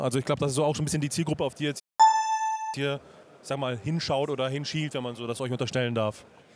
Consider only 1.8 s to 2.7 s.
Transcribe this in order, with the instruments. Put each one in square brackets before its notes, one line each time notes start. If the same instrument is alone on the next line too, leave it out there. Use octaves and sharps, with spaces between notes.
[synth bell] A5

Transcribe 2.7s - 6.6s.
hier, ich sag mal, hinschaut oder hinschielt, wenn man so das euch unterstellen darf.